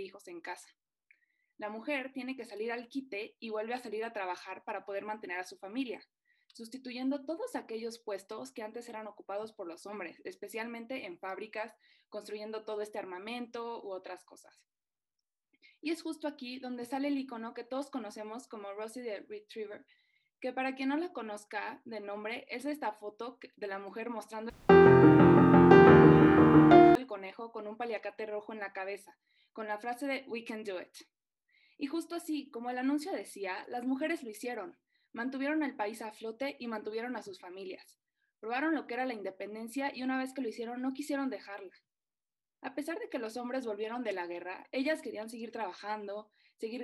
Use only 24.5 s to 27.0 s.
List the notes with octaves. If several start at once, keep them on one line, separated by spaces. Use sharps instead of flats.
F2 G4
C3
D#3
F2
F2
F2
D#2 G4
D#2
D#3
D#3
D#2
D#3
F4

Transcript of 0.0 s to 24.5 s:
hijos en casa. La mujer tiene que salir al quite y vuelve a salir a trabajar para poder mantener a su familia, sustituyendo todos aquellos puestos que antes eran ocupados por los hombres, especialmente en fábricas, construyendo todo este armamento u otras cosas. Y es justo aquí donde sale el icono que todos conocemos como Rosie the Retriever, que para quien no la conozca de nombre, es esta foto de la mujer mostrando